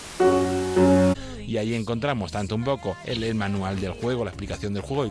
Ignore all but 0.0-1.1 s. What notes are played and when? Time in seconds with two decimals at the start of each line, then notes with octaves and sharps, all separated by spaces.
0.19 F#2 F#3 F#4
0.76 F#2 F#3